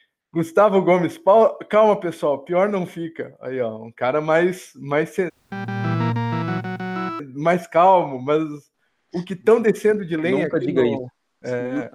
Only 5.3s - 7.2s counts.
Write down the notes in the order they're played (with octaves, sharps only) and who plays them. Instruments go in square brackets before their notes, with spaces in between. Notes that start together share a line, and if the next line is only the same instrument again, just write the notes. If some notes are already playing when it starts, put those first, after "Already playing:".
[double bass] A#2 [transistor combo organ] G3
[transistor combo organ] G3
E3
A#3
A#3
E3
F#3
F#3
F#3
E4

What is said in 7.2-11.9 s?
mais calmo, mas o que estão descendo de lenha Nunca diga no, isso. É...